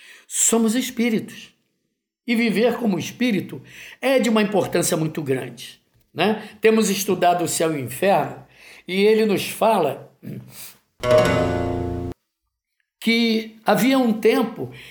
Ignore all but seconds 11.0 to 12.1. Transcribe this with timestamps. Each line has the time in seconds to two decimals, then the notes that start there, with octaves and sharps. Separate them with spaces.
11.03 B2
11.11 A#2
11.18 F#3
11.25 F2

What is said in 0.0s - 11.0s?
Somos espíritos. E viver como espírito é de uma importância muito grande. Né? Temos estudado o céu e o inferno e ele nos fala